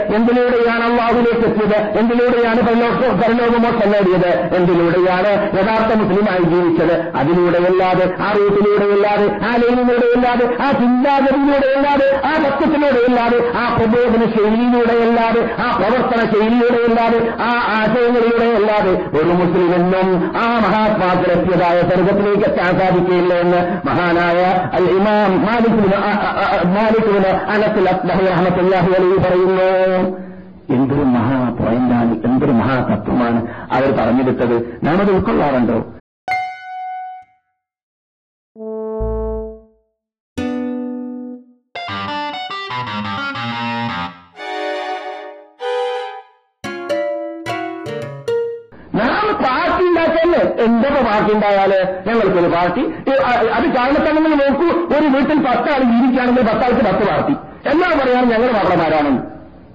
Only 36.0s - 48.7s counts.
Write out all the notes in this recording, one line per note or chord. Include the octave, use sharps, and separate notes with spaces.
F#5 C7
A3
A1
B3 D4
F5
G2
D4
F#5
G4
B2
G#2
G2
C#4
A#2
A#2
F2
D#4 F#4 G#4 D5 F#5
G#4 A4 B4 G5
C#4 F4
E4 D5 F5
E4 F#4 F5
D3 A#3
C#3
A#4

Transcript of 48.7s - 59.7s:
നാം പാർട്ടി ഉണ്ടാക്കല്ലേ എന്തൊക്കെ പാർട്ടി ഉണ്ടായാൽ ഞങ്ങൾക്കൊരു പാർട്ടി. അത് കാരണത്തന്നെ നോക്കൂ. ഒരു വീട്ടിൽ പത്താൾ ജീവിക്കുകയാണെങ്കിൽ പത്താൾക്ക് പത്ത് പാർട്ടി. എന്നാ പറയാൻ ഞങ്ങൾ മാപ്പിളമാരാണെന്ന്